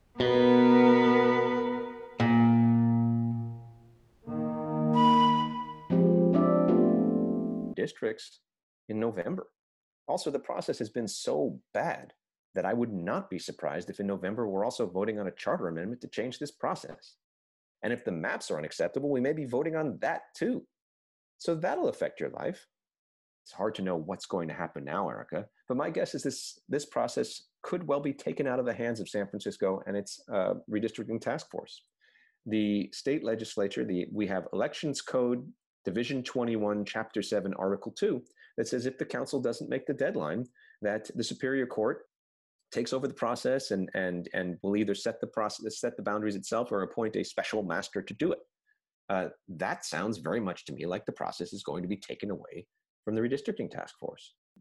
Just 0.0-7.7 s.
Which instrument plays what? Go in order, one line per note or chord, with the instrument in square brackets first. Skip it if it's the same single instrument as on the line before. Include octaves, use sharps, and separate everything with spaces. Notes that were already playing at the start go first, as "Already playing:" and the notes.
[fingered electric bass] B2 [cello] B3 A#4 [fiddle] B4
[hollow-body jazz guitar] A#2
[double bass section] D#3 A#3
[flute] B5
[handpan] F3 G#3 C4 G4
C4 D4 D5 E5
A3 B3 F4 G4